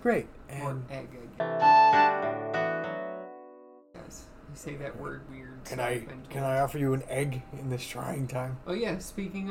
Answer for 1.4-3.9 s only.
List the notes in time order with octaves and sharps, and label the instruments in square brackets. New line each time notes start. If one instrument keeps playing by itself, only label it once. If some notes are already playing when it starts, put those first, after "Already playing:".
Already playing: [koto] C3 E3 A3
[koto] D3 [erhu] A5
[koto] G3 D4 F#4
A2
E3 B3 F#4
F#3